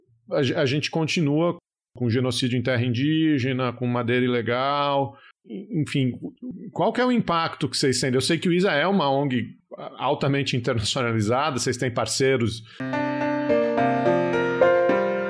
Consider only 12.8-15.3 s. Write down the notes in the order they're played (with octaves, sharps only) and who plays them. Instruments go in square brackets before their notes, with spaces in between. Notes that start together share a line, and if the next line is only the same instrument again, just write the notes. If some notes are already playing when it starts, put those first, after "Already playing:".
Already playing: [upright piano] C3
D4
D4
[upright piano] A#3 [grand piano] D5
[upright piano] C3 [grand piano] F5
[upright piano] F3 [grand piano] D5
[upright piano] A#4
[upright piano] F4 [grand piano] C5
[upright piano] G3